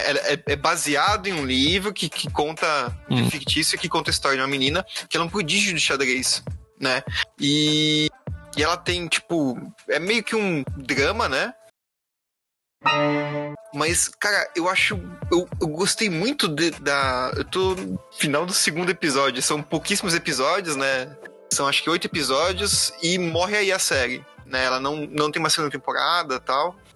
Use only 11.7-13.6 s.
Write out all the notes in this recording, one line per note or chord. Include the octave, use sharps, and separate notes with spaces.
D3 D4 A#5 D#6 E6